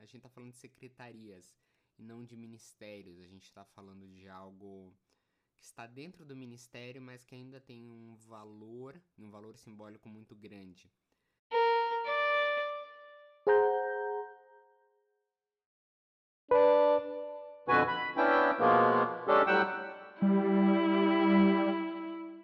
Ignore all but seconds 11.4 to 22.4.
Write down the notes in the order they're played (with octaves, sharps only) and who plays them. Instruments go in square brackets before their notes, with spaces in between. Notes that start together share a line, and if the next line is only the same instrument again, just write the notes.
[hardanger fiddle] A#4
D5
[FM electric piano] G#4 C5 F#5 A#5 G6
[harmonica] D4 [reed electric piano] B4
[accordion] F2 B2 D3 F#4 B4 G#5
B5
B3 C#4 D4 E4 G5
B2 F3 G#3 A#3 B3
G#3 C#4 D4 G4 A4
A2 F#3 G3 F#5 G5 E6
[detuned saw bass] G3 [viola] E4